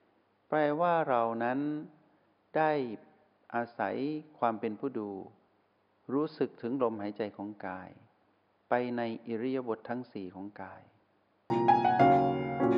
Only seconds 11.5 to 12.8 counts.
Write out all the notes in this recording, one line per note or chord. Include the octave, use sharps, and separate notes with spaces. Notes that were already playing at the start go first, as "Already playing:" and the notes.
Already playing: C2 A#2 F3 A#5
G#5
F#5
D#2 C#3 F#3 C#4 F5
A#2 F#3 C#4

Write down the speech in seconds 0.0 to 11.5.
แปลว่าเรานั้นได้อาศัยความเป็นผู้ดูรู้สึกถึงลมหายใจของกายไปในอิริยาบถททั้งสี่ของกาย